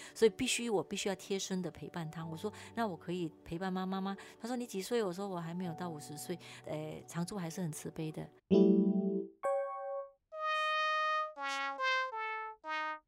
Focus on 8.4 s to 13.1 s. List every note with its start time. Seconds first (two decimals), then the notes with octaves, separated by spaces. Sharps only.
8.51 F#3 G3 A3 E4 G4
9.43 C#5 G5 C#6
10.34 D#5
11.37 C#4
11.78 C5
12.12 A4
12.64 D#4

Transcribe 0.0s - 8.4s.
所以必须我必须要贴身的陪伴她。我说，那我可以陪伴妈妈吗？他说，你几岁？我说，我还没有到五十岁。哎，常住还是很慈悲的，